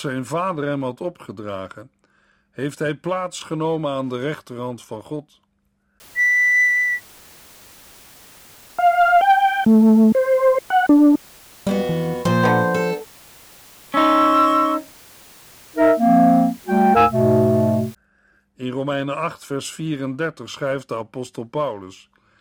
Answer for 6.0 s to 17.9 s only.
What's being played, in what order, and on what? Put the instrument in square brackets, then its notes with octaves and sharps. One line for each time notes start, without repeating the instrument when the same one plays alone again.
[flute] B6
[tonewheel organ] F5
G5
A3
C5
F#5
D4
[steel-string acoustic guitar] F2 B3 F#4 [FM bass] G3
[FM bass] E3
[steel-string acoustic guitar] A#2 [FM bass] F3 [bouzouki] C5
[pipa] D3 B3
[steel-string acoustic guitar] A4
[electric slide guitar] C#4 D#4 [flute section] C6 C#6 E6
[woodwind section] D#4 A#4 E5
F3 A#3 C4
G3 A3 F#4 G5
D2 G#2 A#4 F5 G#5 E6
G#2 B2 A3